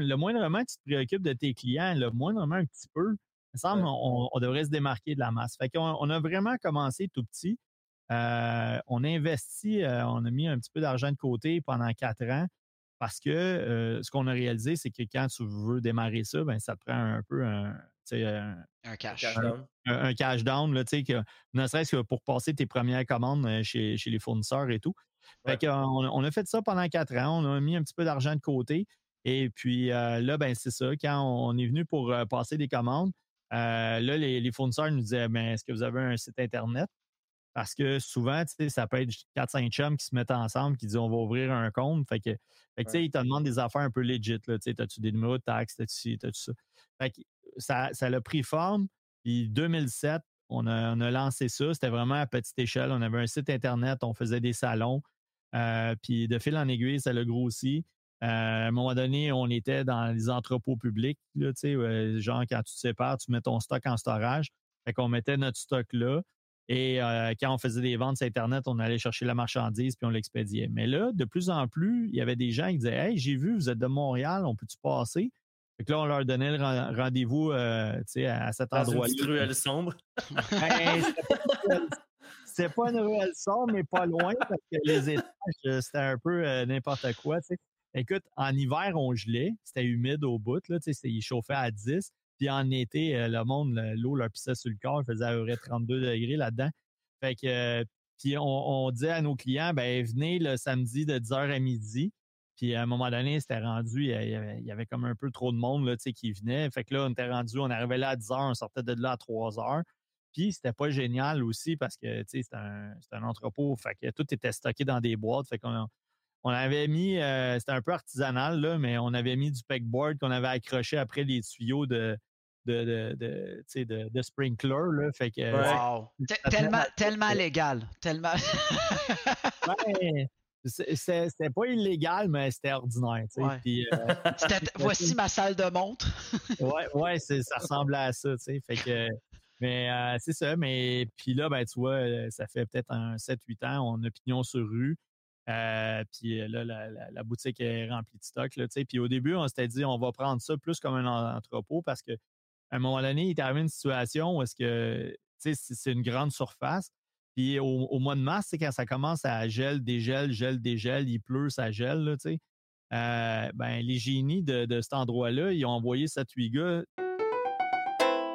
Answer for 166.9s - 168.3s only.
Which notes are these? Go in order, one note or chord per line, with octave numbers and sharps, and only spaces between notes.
F#4
A4
B4
G5
F#5
F#5
G5
A3 C4 E4 B4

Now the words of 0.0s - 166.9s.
le moindrement que tu te préoccupes de tes clients, le moindrement un petit peu, il me semble Ouais. on, on devrait se démarquer de la masse. Fait qu'on on a vraiment commencé tout petit. Euh, on a investi, euh, on a mis un petit peu d'argent de côté pendant quatre ans parce que euh, ce qu'on a réalisé, c'est que quand tu veux démarrer ça, ben, ça te prend un peu un, tu sais, un, Un cash. Down. un, un cash down, là, tu sais, que, ne serait-ce que pour passer tes premières commandes euh, chez, chez les fournisseurs et tout. Ouais. Fait qu'on on a fait ça pendant quatre ans. On a mis un petit peu d'argent de côté. Et puis euh, là, ben c'est ça. Quand on est venu pour euh, passer des commandes, euh, là, les, les fournisseurs nous disaient ben, est-ce que vous avez un site Internet? Parce que souvent, tu sais, ça peut être 4-5 chums qui se mettent ensemble, qui disent on va ouvrir un compte. Fait que, fait que tu sais, ils te demandent des affaires un peu legit. Tu sais, as-tu des numéros de taxes, t'as-tu, t'as-tu ça? Fait que ça, ça a pris forme. Puis 2007, on a, on a lancé ça. C'était vraiment à petite échelle. On avait un site Internet, on faisait des salons. Euh, puis de fil en aiguille, ça l'a grossi. Euh, à un moment donné, on était dans les entrepôts publics. Là, tu sais, genre, quand tu te sépares, tu mets ton stock en storage. Fait qu'on mettait notre stock là. Et euh, quand on faisait des ventes sur Internet, on allait chercher la marchandise puis on l'expédiait. Mais là, de plus en plus, il y avait des gens qui disaient Hey, j'ai vu, vous êtes de Montréal, on peut-tu passer? Fait que là, on leur donnait le rendez-vous euh, à cet endroit-là. C'est une ruelle sombre. Ben, c'était pas une ruelle sombre, mais pas loin, parce que les étages, euh, c'était un peu n'importe quoi. Écoute, en hiver, on gelait, c'était humide au bout, là, il chauffait à 10. Puis en été, euh, le monde, l'eau leur pissait sur le corps, il faisait à peu près 32 degrés là-dedans. Fait que puis on, disait à nos clients, ben venez le samedi de 10h à midi. Puis à un moment donné, c'était rendu, il y, avait, comme un peu trop de monde là, qui venait. Fait que là, on était rendu, on arrivait là à 10h, on sortait de là à 3h. Puis c'était pas génial aussi parce que c'était un, un entrepôt. Fait que tout était stocké dans des boîtes. Fait qu'on on avait mis, euh, c'était un peu artisanal, là, mais on avait mis du pegboard qu'on avait accroché après les tuyaux de, de, de, de, de, de sprinkler. Là, fait que, wow. Tellement, tellement légal. Tellement. ouais, c'était pas illégal, mais c'était ordinaire. Ouais. Puis, euh, voici ma salle de montre. ouais, ouais ça ressemblait à ça. Fait que, mais euh, c'est ça. Mais puis là, ben, tu vois, ça fait peut-être un 7-8 ans, on a pignon sur rue. Euh, puis là, la, la, boutique est remplie de stock. Là, puis au début, on s'était dit on va prendre ça plus comme un entrepôt parce que à un moment donné, il est arrivé une situation où est-ce que c'est une grande surface. Puis au, mois de mars, c'est quand ça commence à gel, dégel, gel, dégel, il pleut, ça gèle, là, tu sais. Euh, ben, les génies de, de cet endroit-là, ils ont envoyé cette gars